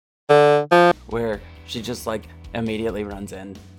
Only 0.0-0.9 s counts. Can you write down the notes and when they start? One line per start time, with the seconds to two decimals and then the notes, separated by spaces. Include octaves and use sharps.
0.30 D3
0.72 F3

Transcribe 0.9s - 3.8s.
where she just like immediately runs in,